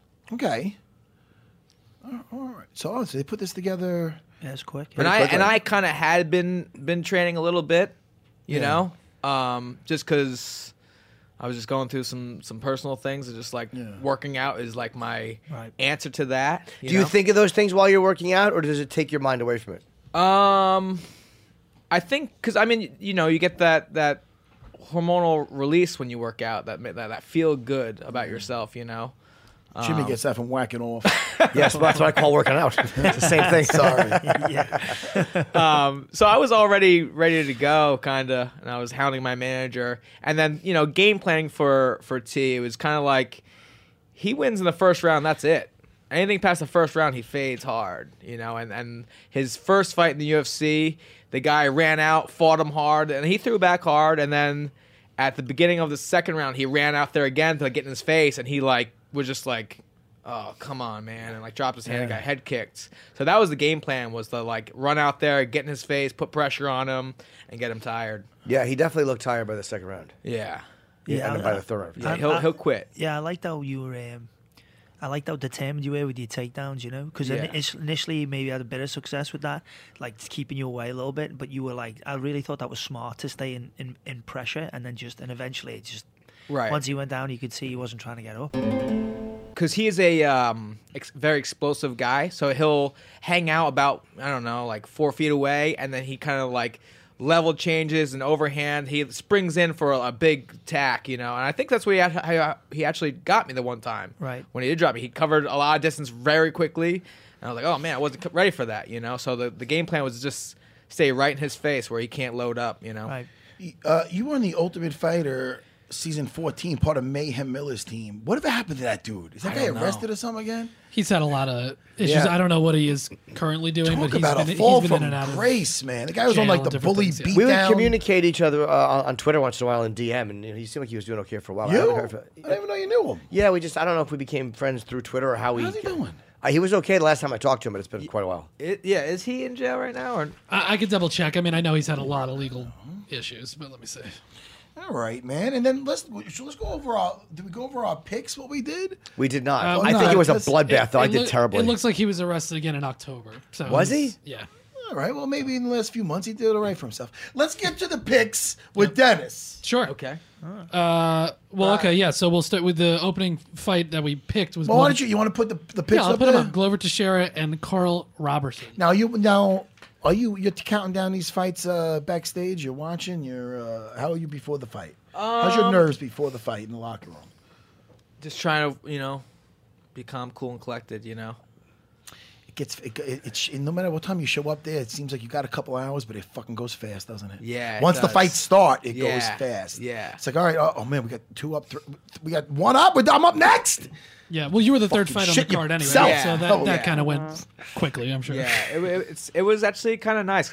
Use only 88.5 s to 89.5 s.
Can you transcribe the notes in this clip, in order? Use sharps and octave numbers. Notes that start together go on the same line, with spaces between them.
C3
A2
C4
C3
A3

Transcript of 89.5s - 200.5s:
because he is a um, ex- very explosive guy. So he'll hang out about I don't know, like four feet away, and then he kind of like level changes and overhand. He springs in for a, a big tack, you know. And I think that's what he had, he actually got me the one time. Right. when he did drop me, he covered a lot of distance very quickly, and I was like, oh man, I wasn't ready for that, you know. So the the game plan was just stay right in his face where he can't load up, you know. Right. Uh, you were in the Ultimate Fighter season 14, part of Mayhem Miller's team. What Whatever happened to that dude? Is that I guy don't know. arrested or something again? He's had a lot of issues. Yeah. I don't know what he is currently doing, Talk but he's about been, a he's fall been from in and out of grace, man. The guy was on like the bully things, yeah. beat We would down. communicate each other uh, on, on Twitter once in a while in DM, and you know, he seemed like he was doing okay for a while. I You? haven't I heard from- didn't even know you knew him. Yeah, we just I don't know if we became friends through Twitter or how we. How's he doing? Uh, he was okay the last time I talked to him, but it's been quite a while. It, yeah, is he in jail right now? Or I, I could double check. I mean, I know he's had a lot of legal issues, but let me see. All right, man. And then let's so let's go over our. Did we go over our picks? What we did? We did not. Uh, I no, think it was a that's- bloodbath, though. I did loo- terribly. It looks like he was arrested again in October. So Was he? Yeah. All right. Well, maybe in the last few months he did it all right for himself. Let's get to the picks with Dennis. Sure. okay. Uh, well, okay, yeah. So we'll start with the opening fight that we picked was. Well, why Glover- don't you? You want to put the the picks Yeah, I'll up put there? him up. Glover Teixeira and Karl Roberson. Now you now are you you're counting down these fights uh, backstage? You're watching. You're uh, how are you before the fight? How's your Um, nerves before the fight in the locker room? Just trying to, you know, be calm, cool, and collected. You know. It gets it, it, it's no matter what time you show up there, it seems like you got a couple hours, but it fucking goes fast, doesn't it? Yeah, it Once the does. fights start, it goes fast. yeah. It's like all right, oh, oh, man, we got two up, th- we got one up, but I'm up next. Yeah, well, you were the third fight on the card anyway, yourself. so that, Oh, that yeah. kind of went quickly, I'm sure. Yeah, it, it, it's, it was actually kind of nice.